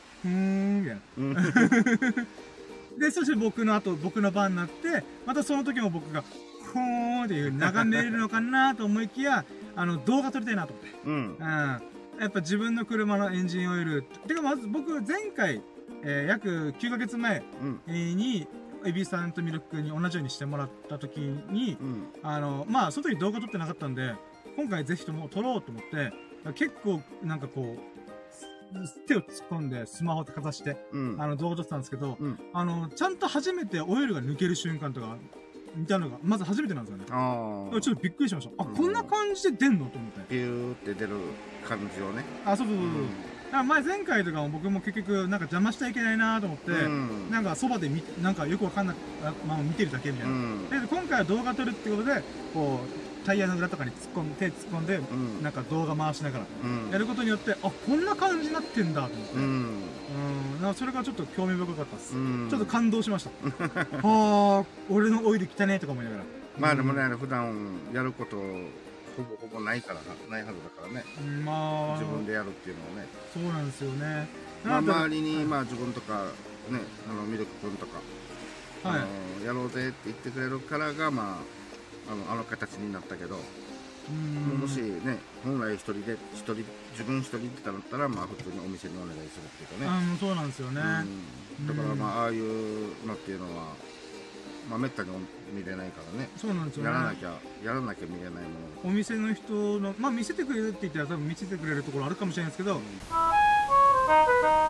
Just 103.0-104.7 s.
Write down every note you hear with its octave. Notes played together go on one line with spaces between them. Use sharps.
E4
G#5
C#5
C5
D#4
B4
D#4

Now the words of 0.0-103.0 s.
うーん、みたいな。うん。で、そして僕の後、僕の番になって、またその時も僕が、ふーんっていう眺めれるのかなと思いきや、あの、動画撮りたいなと思って。うん。うん。やっぱ自分の車のエンジンオイル。てかまず僕前回、えー約9ヶ月前うん。エビさんとミルク君に同じようにしてもらった時に、うん。あの、まあ、その時動画撮ってなかったんで、今回ぜひとも撮ろうと思って、結構なんかこう、す手を突っ込んでスマホってかざして、うん。あの動画撮ってたんですけど、うんあの、ちゃんと初めてオイルが抜ける瞬間とか、みたいなのが、まず初めてなんですよね。ああ。ちょっとびっくりしました。あ、うんこんな感じで出んの？と思って。ピューって出る感じをね。あ、そうそうそうそう。前前回とかも僕も結局なんか邪魔しちゃいけないなと思って、うんなんかそばで見、なんかよくわかんなく、あまあ見てるだけみたいうな。ん。で、今回は動画撮るってことで、こう、タイヤの裏とかに突っ込んで、手突っ込んで、うん。なんか動画回しながら、うん。やることによって、あ、こんな感じになってんだと思って。ううん。ん。なんかそれがちょっと興味深かったです。うん。ちょっと感動しました。は あ、俺のオイル汚ねえとか思いながら。まあでもね、普段やること、ほぼほぼないからな、ないはずだからね。うん、まあ、自分でやるっていうのはね。そうなんですよね。まあ周りに、まあ自分とか、ね、あの、ミルク君とか、はいあのやろうぜって言ってくれるからが、まあ、あの、あの形になったけど、うんもしね、本来一人で、一人、自分一人ってなったら、まあ普通にお店にお願いするっていうかね。うん、そうなんですよね。うん、だからまあ、ああいうのっていうのは、まあめったに見れないからね。そうなんですよね。やらなきゃ、やらなきゃ見れないもの。お店の人の、まあ見せてくれるって言ったら多分見せてくれるところあるかもしれないですけど、